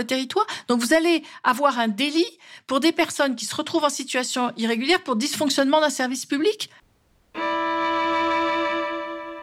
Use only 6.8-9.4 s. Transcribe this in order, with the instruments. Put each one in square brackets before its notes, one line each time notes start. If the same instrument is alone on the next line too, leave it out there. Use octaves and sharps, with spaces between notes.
[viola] E4 D5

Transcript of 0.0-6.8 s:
le territoire. Donc vous allez avoir un délit pour des personnes qui se retrouvent en situation irrégulière pour dysfonctionnement d'un service public.